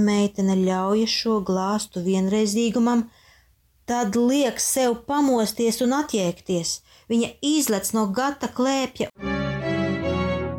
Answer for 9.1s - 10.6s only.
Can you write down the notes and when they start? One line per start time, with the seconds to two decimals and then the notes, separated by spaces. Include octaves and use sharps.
9.21 C#2 C#3 G3 C#4 D5
9.62 F#2 C#3 G3 C#4 E4 E5
10.03 E2 B2 F#3 C#4 C#5